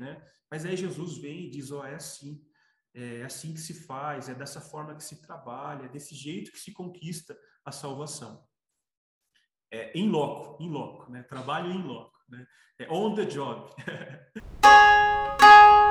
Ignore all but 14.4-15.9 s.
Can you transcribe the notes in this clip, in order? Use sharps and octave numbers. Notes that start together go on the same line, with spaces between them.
G#4 C#5
G#4 C#5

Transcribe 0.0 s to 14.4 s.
Né? Mas aí Jesus vem e diz: ó, é assim. É assim que se faz, é dessa forma que se trabalha, é desse jeito que se conquista a salvação é, in loco, in loco, né? Trabalho in loco, né? É on the job.